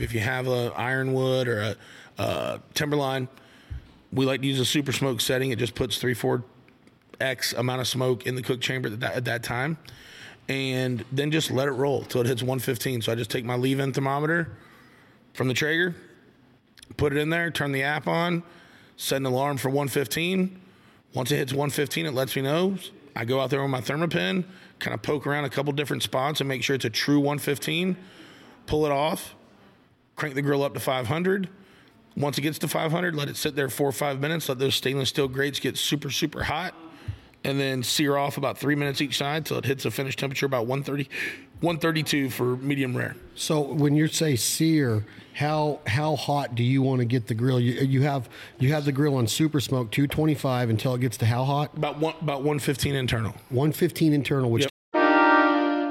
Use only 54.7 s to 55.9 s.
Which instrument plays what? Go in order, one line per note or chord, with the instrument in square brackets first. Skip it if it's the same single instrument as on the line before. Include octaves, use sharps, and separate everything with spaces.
[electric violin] D4 F4 [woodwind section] D#4 G4 A#4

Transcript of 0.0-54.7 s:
If you have a ironwood or a, a timberline, We like to use a super smoke setting. It just puts three, four X amount of smoke in the cook chamber at that, at that time. And then just let it roll till it hits 115. So I just take my leave in thermometer from the Traeger, put it in there, turn the app on, set an alarm for 115. Once it hits 115, it lets me know. I go out there with my thermapen, kind of poke around a couple different spots and make sure it's a true 115, pull it off, crank the grill up to 500. Once it gets to 500, let it sit there four or five minutes, let those stainless steel grates get super, super hot and then sear off about three minutes each side till it hits a finished temperature about 130, 132 for medium rare. So when you say sear, how how hot do you want to get the grill? You, you have you have the grill on super smoke 225 until it gets to how hot? About one, about 115 internal. 115 internal, which Yep.